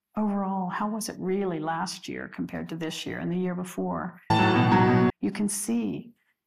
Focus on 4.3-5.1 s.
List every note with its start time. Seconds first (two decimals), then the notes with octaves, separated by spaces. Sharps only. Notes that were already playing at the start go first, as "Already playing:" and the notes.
Already playing: A2 E3 A5
4.39 F#3
4.55 B2
4.71 F#3
4.88 B2